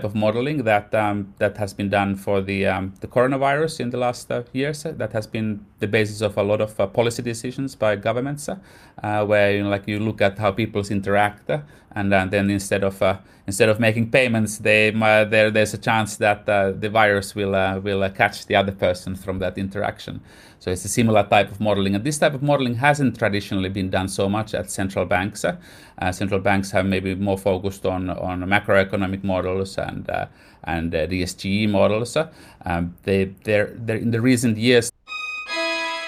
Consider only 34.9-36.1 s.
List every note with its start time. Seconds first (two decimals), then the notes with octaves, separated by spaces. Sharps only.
35.09 D#6
35.48 E4 E5 B5 D#6 G#6 C7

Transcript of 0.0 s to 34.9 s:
of modeling that um, that has been done for the um, the coronavirus in the last uh, years. that has been the basis of a lot of uh, policy decisions by governments, uh, where you know, like you look at how people interact, and then instead of instead of making payments, they there there's a chance that the virus will will catch the other person from that interaction. So it's a similar type of modeling. And this type of modeling hasn't traditionally been done so much at central banks. Uh, central banks have maybe more focused on, on macroeconomic models and uh, and uh, DSGE models. Um, they, they're, they're, in the recent years,